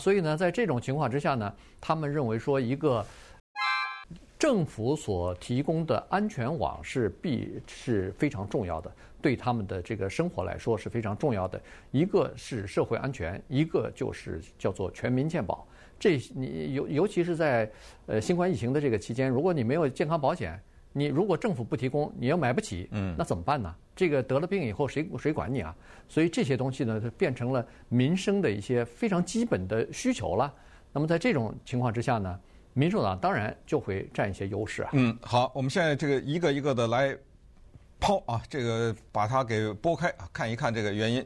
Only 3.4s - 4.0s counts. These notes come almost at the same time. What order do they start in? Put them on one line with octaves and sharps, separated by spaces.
G#5 C6 E6 D6 G5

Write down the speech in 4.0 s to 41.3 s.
政府所提供的安全网是必是非常重要的，对他们的这个生活来说是非常重要的。一个是社会安全，一个就是叫做全民健保。这你尤尤其是在呃新冠疫情的这个期间，如果你没有健康保险，你如果政府不提供，你又买不起，嗯，那怎么办呢？这个得了病以后，谁谁管你啊？所以这些东西呢，就变成了民生的一些非常基本的需求了。那么在这种情况之下呢，民主党当然就会占一些优势啊。嗯，好，我们现在这个一个一个的来抛啊，这个把它给拨开啊，看一看这个原因。